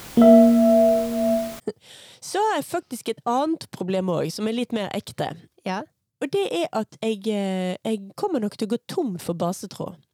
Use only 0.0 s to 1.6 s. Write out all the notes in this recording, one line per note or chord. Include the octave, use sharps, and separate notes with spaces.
A#3 E5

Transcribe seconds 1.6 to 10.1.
Så har jeg faktisk et annet problem òg, som er litt mer ekte. Ja. Og det er at jeg, eh, jeg kommer nok til å gå tom for basetråd.